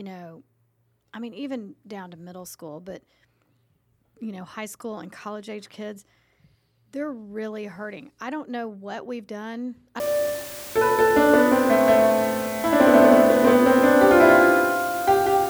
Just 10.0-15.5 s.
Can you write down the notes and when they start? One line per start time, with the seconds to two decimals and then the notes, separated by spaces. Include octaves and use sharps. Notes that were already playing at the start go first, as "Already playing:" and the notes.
Already playing: D5
10.76 A4
10.81 B4
10.99 A4
11.16 D4
11.33 B3
11.51 C4
11.70 A3
11.88 A3
12.64 E4
12.72 D4
12.80 C4
12.87 B3
12.94 A3
13.04 B3
13.12 A3
13.30 B3
13.44 C4
13.47 B3
13.66 C4
13.83 D4
14.01 G4
14.11 F4
14.20 E4
14.29 F4
15.07 G4
15.26 G4